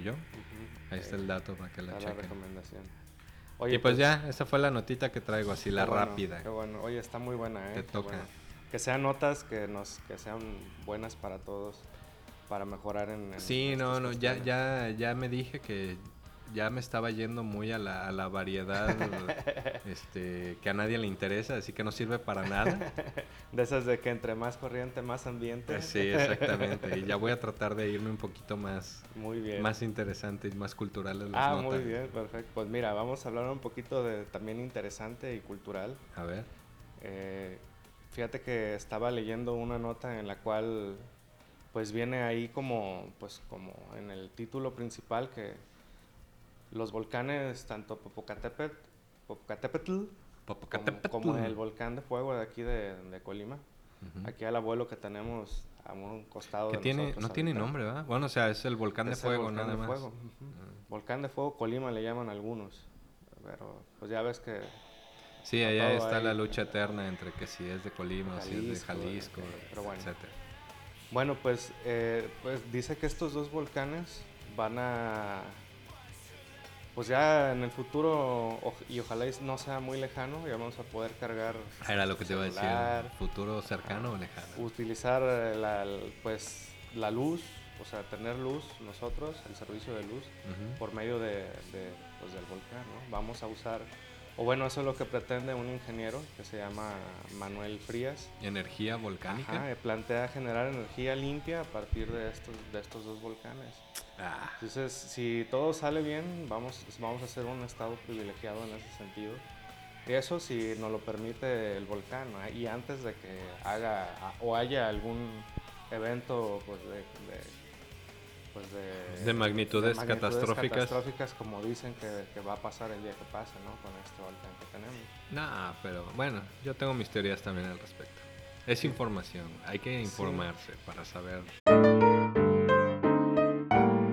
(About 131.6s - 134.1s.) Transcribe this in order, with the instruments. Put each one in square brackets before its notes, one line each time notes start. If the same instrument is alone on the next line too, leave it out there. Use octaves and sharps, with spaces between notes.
[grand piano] A2 A3 D4 D#5
D5
A#4
G2 D3 A3
C5
D3 A3 C4 D#4
D#5
A2 G3 A#3 F#5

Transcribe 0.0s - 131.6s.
yo, ahí está el dato para que la Está la chequen. recomendación. y pues ya, esa fue la notita que traigo, así la Qué bueno, rápida. Qué bueno. Oye, está muy buena, ¿eh? Te toca. bueno. Que sean notas que nos que sean buenas para todos para mejorar en, en Sí, no, no, ya, ya, ya me dije que ya me estaba yendo muy a la, a la variedad este, que a nadie le interesa, así que no sirve para nada. De esas de que entre más corriente, más ambiente. Sí, exactamente. Y ya voy a tratar de irme un poquito más, Muy bien. más interesante y más culturales las ah, notas. muy bien, perfecto. Pues mira, vamos a hablar un poquito de también interesante y cultural. A ver. Eh, fíjate que estaba leyendo una nota en la cual pues viene ahí como pues como en el título principal que los volcanes tanto Popocatépetl, Popocatépetl como, Popocatépetl. como el volcán de fuego de aquí de, de Colima. Ujú. Aquí al abuelo que tenemos a un costado Que de tiene, nosotros no tiene ahorita. nombre, ¿verdad? Bueno, o sea, es el volcán de Es fuego, volcán nada de más. fuego. Ah. Volcán de fuego Colima le llaman algunos. Pero pues ya ves que Sí, allá está ahí. la lucha eterna entre que si es de Colima o si es de Jalisco, eh, pero bueno. etcétera. Bueno, pues, eh, pues dice que estos dos volcanes van a, pues ya en el futuro, y ojalá no sea muy lejano, ya vamos a poder cargar, Ah, Era lo que te iba a celular, decir. ¿Futuro cercano o lejano? utilizar eh, la, pues, la luz, o sea, tener luz nosotros, el servicio de luz, por medio de, de, pues, del volcán, ¿no? Vamos a usar, o bueno, eso es lo que pretende un ingeniero que se llama Manuel Frías. Energía volcánica. Ajá, plantea generar energía limpia a partir de estos, de estos dos volcanes. Ah, Entonces, si todo sale bien, vamos, vamos a ser un estado privilegiado en ese sentido. Y eso si nos lo permite el volcán, y antes de que haga o haya algún evento pues, de, de- pues, de, De magnitudes catastróficas. catastróficas, como dicen que, que va a pasar el día que pase, ¿no? Con este volcán que tenemos. nah, pero bueno, yo tengo mis teorías también al respecto. Es información, hay que informarse para saber